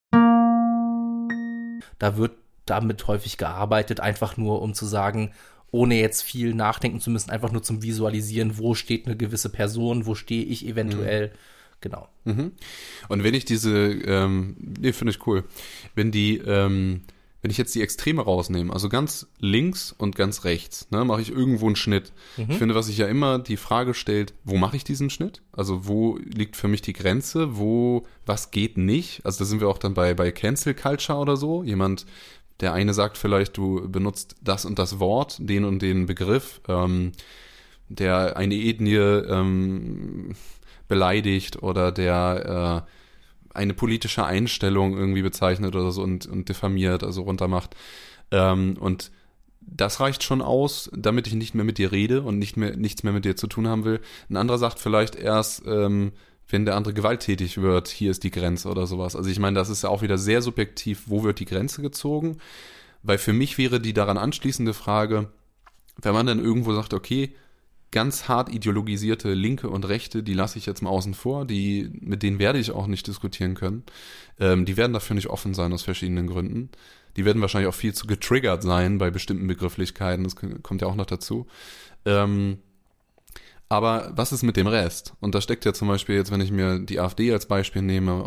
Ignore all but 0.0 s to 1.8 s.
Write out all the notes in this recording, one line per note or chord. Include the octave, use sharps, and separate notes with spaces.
A#3
A#6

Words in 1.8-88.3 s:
Da wird damit häufig gearbeitet, einfach nur um zu sagen, ohne jetzt viel nachdenken zu müssen, einfach nur zum Visualisieren, wo steht eine gewisse Person, wo stehe ich eventuell. Mhm. Genau. Mhm. Und wenn ich diese, ähm, nee, finde ich cool, wenn die, ähm, wenn ich jetzt die Extreme rausnehme, also ganz links und ganz rechts, ne, mache ich irgendwo einen Schnitt. Mhm. Ich finde, was sich ja immer die Frage stellt, wo mache ich diesen Schnitt? Also wo liegt für mich die Grenze? Wo, was geht nicht? Also da sind wir auch dann bei, bei Cancel Culture oder so. Jemand, der eine sagt vielleicht, du benutzt das und das Wort, den und den Begriff, ähm, der eine Ethnie ähm, beleidigt oder der äh, eine politische Einstellung irgendwie bezeichnet oder so und, und diffamiert, also runtermacht. Ähm, und das reicht schon aus, damit ich nicht mehr mit dir rede und nicht mehr nichts mehr mit dir zu tun haben will. Ein anderer sagt vielleicht erst, ähm, wenn der andere gewalttätig wird, hier ist die Grenze oder sowas. Also ich meine, das ist ja auch wieder sehr subjektiv, wo wird die Grenze gezogen? Weil für mich wäre die daran anschließende Frage, wenn man dann irgendwo sagt, okay, ganz hart ideologisierte Linke und Rechte, die lasse ich jetzt mal außen vor, die, mit denen werde ich auch nicht diskutieren können. Ähm, die werden dafür nicht offen sein aus verschiedenen Gründen. Die werden wahrscheinlich auch viel zu getriggert sein bei bestimmten Begrifflichkeiten, das kommt ja auch noch dazu. Ähm, aber was ist mit dem Rest? Und da steckt ja zum Beispiel jetzt, wenn ich mir die AfD als Beispiel nehme